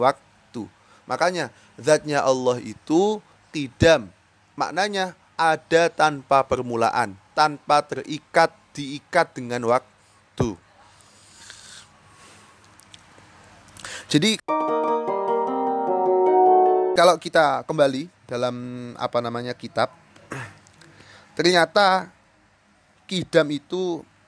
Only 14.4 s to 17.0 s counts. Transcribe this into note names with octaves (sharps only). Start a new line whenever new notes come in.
D#4 D6
D6
A#3 D#6
A#3 D6 D#6
G3 C6
A#3
C4
C4
F#3
F#3
D#4 F#5
A3
A3 A5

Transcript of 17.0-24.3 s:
kalau kita kembali dalam apa namanya kitab, ternyata kidam itu